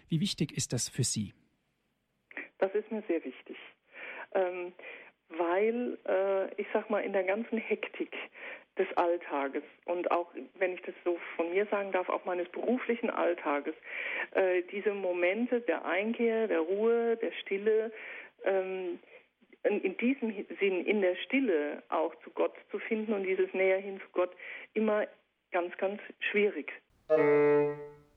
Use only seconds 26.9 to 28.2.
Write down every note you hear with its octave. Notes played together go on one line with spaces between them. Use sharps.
D#3
D3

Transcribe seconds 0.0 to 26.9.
Wie wichtig ist das für Sie? Das ist mir sehr wichtig. Ähm, weil äh, ich sag mal in der ganzen Hektik des Alltages und auch, wenn ich das so von mir sagen darf, auch meines beruflichen Alltages, äh, diese Momente der Einkehr, der Ruhe, der Stille, ähm, in diesem Sinn in der Stille auch zu Gott zu finden und dieses Näher hin zu Gott immer ganz, ganz schwierig